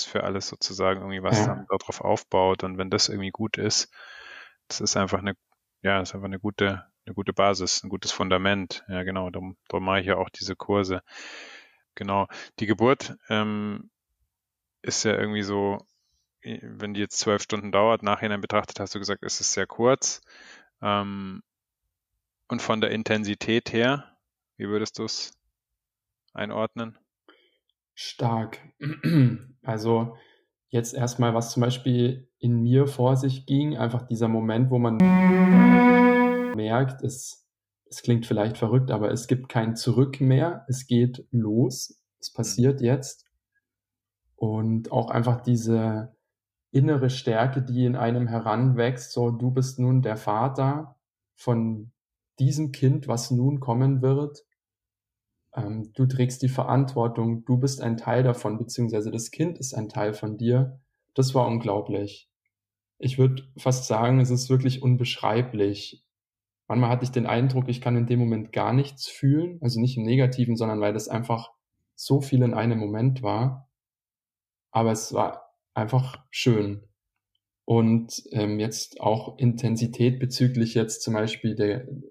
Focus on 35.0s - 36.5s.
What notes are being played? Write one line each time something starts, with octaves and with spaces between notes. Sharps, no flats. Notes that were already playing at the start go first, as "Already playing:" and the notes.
Already playing: F#3
B3